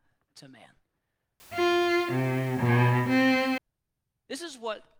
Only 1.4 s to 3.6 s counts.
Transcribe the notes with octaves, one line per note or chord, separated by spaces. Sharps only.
F4
C3
B2
C4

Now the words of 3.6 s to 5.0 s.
This is what